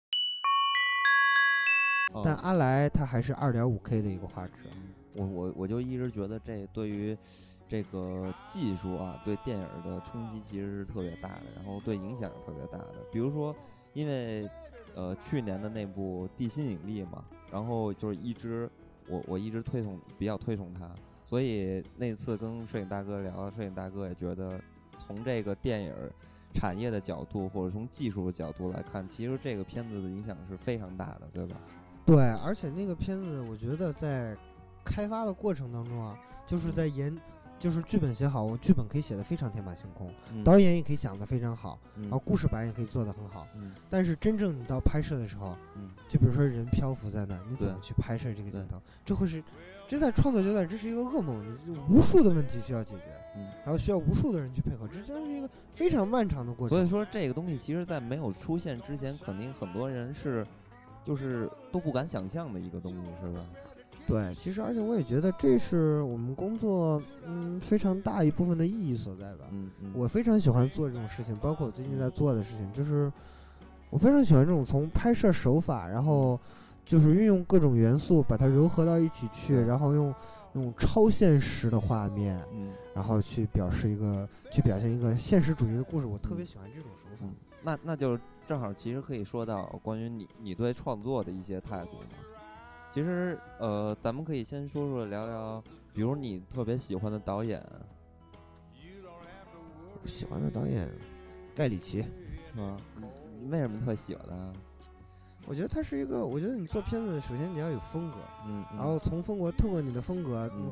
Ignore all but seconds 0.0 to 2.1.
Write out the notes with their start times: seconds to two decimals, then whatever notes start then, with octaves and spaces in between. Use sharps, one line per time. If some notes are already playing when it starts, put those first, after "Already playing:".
0.13 F#7
0.44 C#6
0.75 B6
1.05 G#6
1.36 G#6
1.67 E7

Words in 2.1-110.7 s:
但阿莱它还是二点五 K 的一个画质。我我我就一直觉得这对于这个技术啊，对电影的冲击其实是特别大的，然后对影响特别大的。比如说，因为呃去年的那部《地心引力》嘛，然后就是一直我我一直推崇比较推崇它，所以那次跟摄影大哥聊，摄影大哥也觉得从这个电影。产业的角度或者从技术的角度来看，其实这个片子的影响是非常大的，对吧？对，而且那个片子，我觉得在开发的过程当中啊，就是在研，就是剧本写好，我剧本可以写的非常天马行空，导演也可以讲的非常好，然后故事版也可以做的很好。嗯。但是真正你到拍摄的时候，嗯，就比如说人漂浮在那儿，你怎么去拍摄这个镜头？这会是，这在创作阶段，这是一个噩梦，无数的问题需要解决。嗯，然后需要无数的人去配合，这将是一个非常漫长的过程。所以说，这个东西其实，在没有出现之前，肯定很多人是，就是都不敢想象的一个东西，是吧？对，其实而且我也觉得这是我们工作嗯非常大一部分的意义所在吧。嗯嗯。我非常喜欢做这种事情，包括我最近在做的事情，就是我非常喜欢这种从拍摄手法，然后就是运用各种元素把它糅合到一起去，然后用。用超现实的画面，嗯，然后去表示一个，去表现一个现实主义的故事，我特别喜欢这种手法。那那就正好，其实可以说到关于你你对创作的一些态度嘛。其实，呃，咱们可以先说说聊聊，比如你特别喜欢的导演。喜欢的导演，盖里奇，是吧？你为什么特喜欢他？我觉得他是一个，我觉得你做片子，首先你要有风格，嗯，然后从风格，透过你的风格，